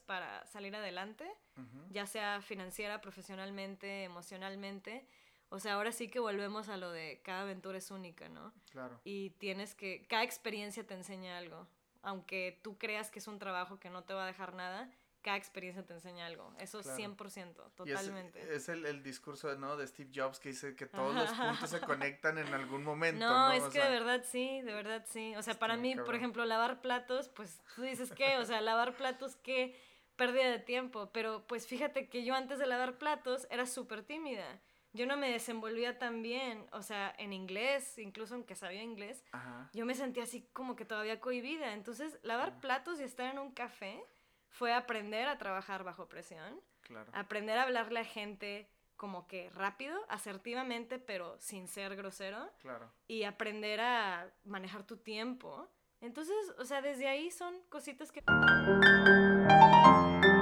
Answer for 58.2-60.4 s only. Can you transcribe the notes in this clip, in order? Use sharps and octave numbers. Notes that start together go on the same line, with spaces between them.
D#2 F6
F6
G6
G3
A6
G6
G3 G6
D#3 G5
A5
A#5
F2 C6
G3 A6